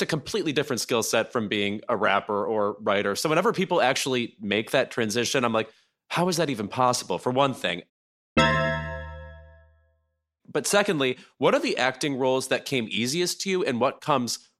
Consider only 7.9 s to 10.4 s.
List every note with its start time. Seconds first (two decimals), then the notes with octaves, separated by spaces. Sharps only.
8.37 D#2 C5 E5 A#5 G#6 A6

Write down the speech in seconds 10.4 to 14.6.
But secondly, what are the acting roles that came easiest to you and what comes